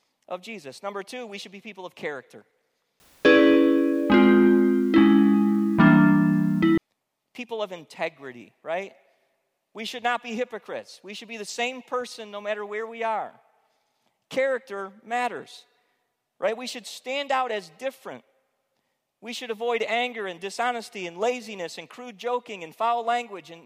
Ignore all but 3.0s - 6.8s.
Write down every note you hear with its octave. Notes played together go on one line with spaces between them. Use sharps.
C#4 E4 G#4 B4 D5
G#3 C4 F4
G#3 C#4 E4
E3 G3 A#3 D4
E4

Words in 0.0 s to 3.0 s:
of Jesus. Number two, we should be people of character,